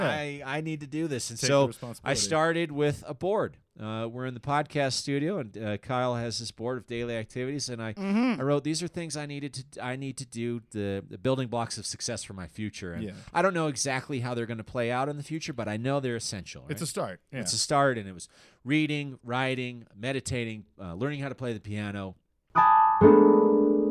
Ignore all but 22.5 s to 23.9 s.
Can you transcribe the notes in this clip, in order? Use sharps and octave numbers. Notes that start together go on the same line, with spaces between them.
G#5 A5 B5 D6 D#6 F#6
G#3 A3 B3 D4 A#4